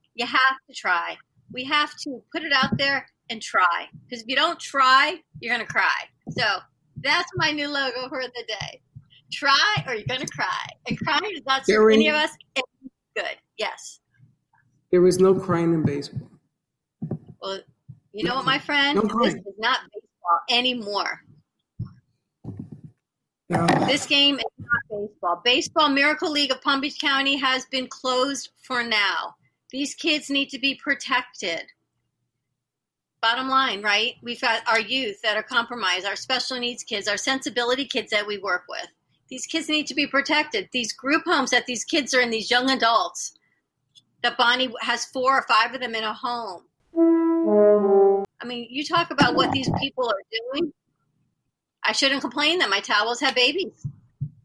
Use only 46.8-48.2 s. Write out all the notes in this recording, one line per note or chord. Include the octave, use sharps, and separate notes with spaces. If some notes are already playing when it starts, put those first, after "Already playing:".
E4
G#3
G3